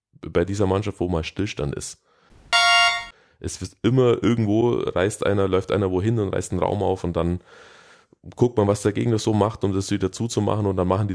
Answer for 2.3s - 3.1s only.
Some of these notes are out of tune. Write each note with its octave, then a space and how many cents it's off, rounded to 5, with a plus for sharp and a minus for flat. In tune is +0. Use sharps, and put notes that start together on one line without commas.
F5 +0 A#5 +0 C#6 +0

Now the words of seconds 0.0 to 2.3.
bei dieser Mannschaft, wo mal Stillstand ist.